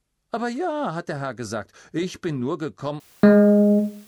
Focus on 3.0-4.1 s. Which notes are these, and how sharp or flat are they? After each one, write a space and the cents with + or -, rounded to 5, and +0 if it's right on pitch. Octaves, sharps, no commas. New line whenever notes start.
G#3 -10